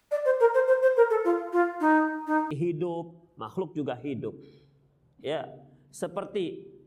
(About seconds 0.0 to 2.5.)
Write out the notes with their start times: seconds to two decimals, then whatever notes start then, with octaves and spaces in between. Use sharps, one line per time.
0.11 D5
0.25 C5
0.40 A#4
0.54 C5
0.68 C5
0.82 C5
0.97 A#4
1.10 A4
1.24 F4
1.53 F4
1.80 D#4
2.27 D#4